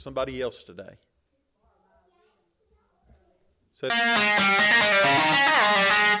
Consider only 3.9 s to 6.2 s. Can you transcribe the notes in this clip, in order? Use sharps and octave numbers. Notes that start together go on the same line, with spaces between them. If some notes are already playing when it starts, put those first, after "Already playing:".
Already playing: A#3
G#3
G3
G#3
A#3
G#3
G3
C#3
D#3
C#4
D#4
G#3
G3
G#3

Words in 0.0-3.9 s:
Somebody else today. Say